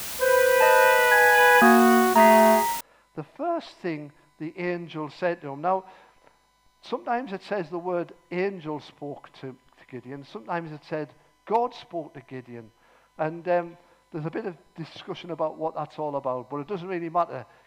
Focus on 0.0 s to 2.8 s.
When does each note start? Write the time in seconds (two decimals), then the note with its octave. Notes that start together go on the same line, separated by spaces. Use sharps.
0.21 B4 C5
0.60 D#5 A5
1.12 G#5
1.62 A#3 F#4
2.16 A3 F#4 G#4 A#5 B6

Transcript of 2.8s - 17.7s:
The first thing the angel said to him, now, sometimes it says the word angel spoke to, to Gideon, sometimes it said God spoke to Gideon. And um, there's a bit of discussion about what that's all about, but it doesn't really matter.